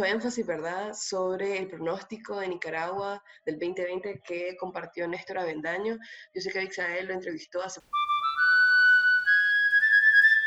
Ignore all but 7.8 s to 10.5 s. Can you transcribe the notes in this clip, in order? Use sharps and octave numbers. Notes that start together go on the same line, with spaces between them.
D6
D6
E6
F#6
G#6
G#6
A6
G#6
A6
G#6
A6